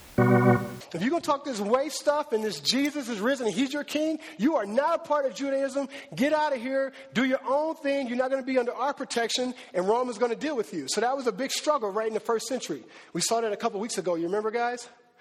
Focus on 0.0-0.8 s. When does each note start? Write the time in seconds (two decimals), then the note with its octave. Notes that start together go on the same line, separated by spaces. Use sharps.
0.18 B2 G3 B3 F#4